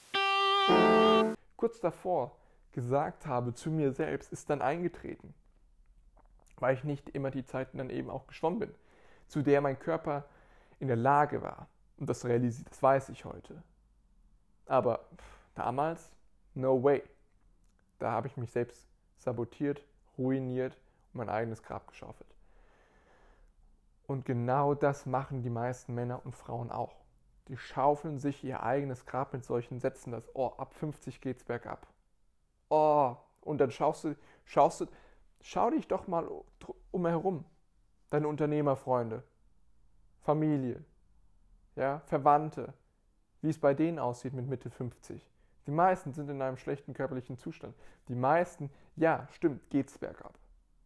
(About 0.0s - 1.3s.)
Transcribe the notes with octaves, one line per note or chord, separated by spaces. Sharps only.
G4
F3 F#3 A3 D#4